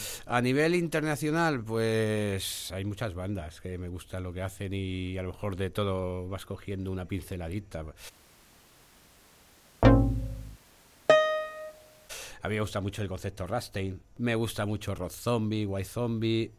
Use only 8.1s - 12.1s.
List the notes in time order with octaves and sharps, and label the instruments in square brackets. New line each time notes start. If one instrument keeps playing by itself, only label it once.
[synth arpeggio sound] G#1 A#2 C4 C#4
[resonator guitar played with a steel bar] D#5